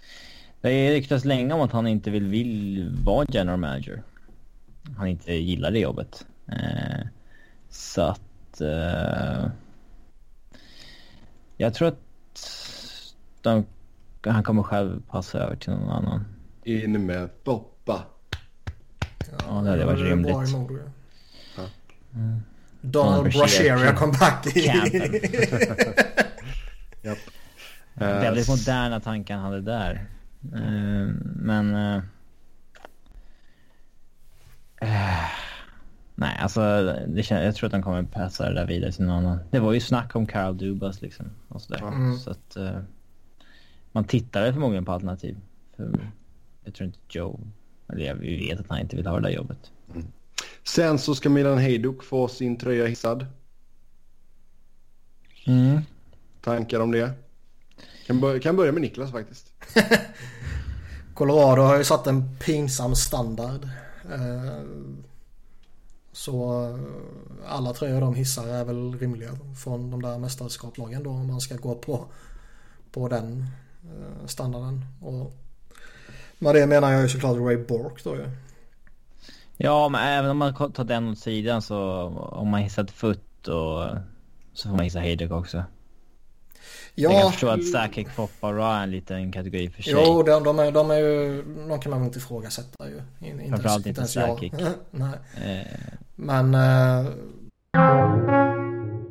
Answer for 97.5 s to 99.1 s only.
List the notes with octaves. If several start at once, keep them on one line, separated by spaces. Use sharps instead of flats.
E3 C4
C#3
G#2
A#2
C#4
G#2
A#2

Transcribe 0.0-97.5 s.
Det ryktas länge om att han inte vill, vill vara general manager. Han inte gillar det jobbet. Eh, så att... Eh, jag tror att de, han kommer själv passa över till någon annan. In med Boppa. Ja, det hade varit rimligt. Ja. Mm. Donald Brasheria kom back i... Japp. Väldigt moderna tankar han hade där. Uh, men... Uh, uh, nej, alltså det jag tror att han kommer passa det där vidare till någon annan. Det var ju snack om Carl Dubas liksom. Och sådär. Mm. Så att... man tittar förmodligen på alternativ. För jag tror inte Joe... Eller vi vet att han inte vill ha det där jobbet. Mm. Sen så ska Milan Hejduk få sin tröja hissad. Mm. Tankar om det? Kan, börja, kan börja med Niklas faktiskt. Colorado har ju satt en pinsam standard. Eh, så eh, alla tröjor de hissar är väl rimliga från de där mästerskapslagen då om man ska gå på, på den eh, standarden. Och med det menar jag ju såklart Ray Bork då ju. Ja, men även om man tar den åt sidan så om man hissat Foot och så får man hissa Hejduk också. Ja, jag kan förstå att Sakic, Poppa och Ra är en liten kategori för sig. Jo, de, de, är, de är ju... De kan man inte ifrågasätta ju. In, Framförallt inte Sakic. Nej. Eh. Men eh,